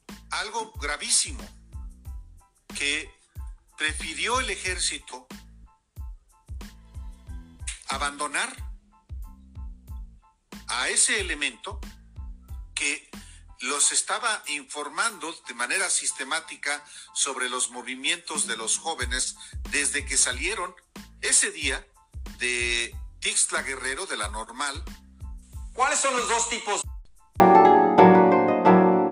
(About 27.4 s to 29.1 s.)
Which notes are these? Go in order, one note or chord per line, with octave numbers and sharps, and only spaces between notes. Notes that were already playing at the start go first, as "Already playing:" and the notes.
Already playing: A2 F#3 A#3 D4 G4
A4
G#4
A2 F#3 A#3 D4
B4
C5
D#5
A2 F#3 A#3 D4 E5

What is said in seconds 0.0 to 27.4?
algo gravísimo, que prefirió el ejército abandonar a ese elemento que los estaba informando de manera sistemática sobre los movimientos de los jóvenes desde que salieron ese día de Tixla Guerrero de la normal. ¿Cuáles son los dos tipos?